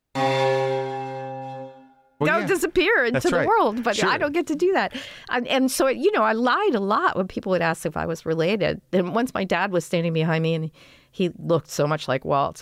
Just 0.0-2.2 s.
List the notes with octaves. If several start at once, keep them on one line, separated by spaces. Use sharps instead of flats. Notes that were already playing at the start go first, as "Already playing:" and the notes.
C3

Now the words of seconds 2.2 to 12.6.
well, go yeah. disappear into That's the right. world. But Sure. I don't get to do that. And, and so, you know, I lied a lot when people would ask if I was related. And once my dad was standing behind me and he looked so much like Walt.